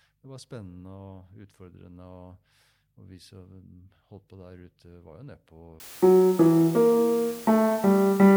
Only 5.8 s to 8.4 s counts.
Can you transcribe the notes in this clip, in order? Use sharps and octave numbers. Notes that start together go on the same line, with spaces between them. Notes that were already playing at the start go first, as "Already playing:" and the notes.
F#3
E3
A#3
A3
G3
G3